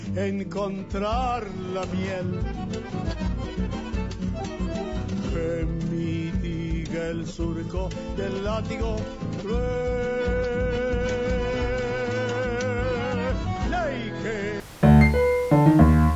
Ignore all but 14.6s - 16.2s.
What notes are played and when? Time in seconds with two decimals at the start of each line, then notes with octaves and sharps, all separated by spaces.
14.83 D2
15.01 C7
15.14 B4
15.51 D3
15.66 D#3
15.79 D#2